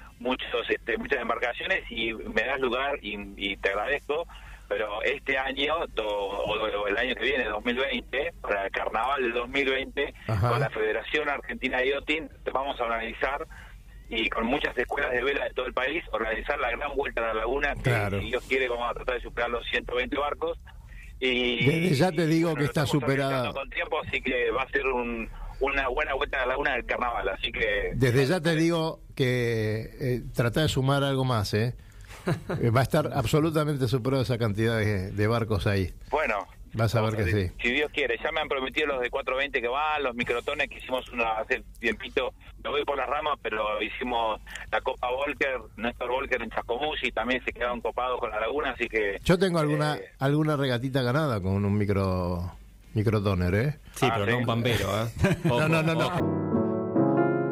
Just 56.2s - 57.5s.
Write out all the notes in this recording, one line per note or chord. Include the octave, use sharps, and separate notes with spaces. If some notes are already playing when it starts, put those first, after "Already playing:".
Already playing: G2 D#3 F#3 A#3 E4
A2 F#3 A3
C#3 E3 G#3 C4 E4
F4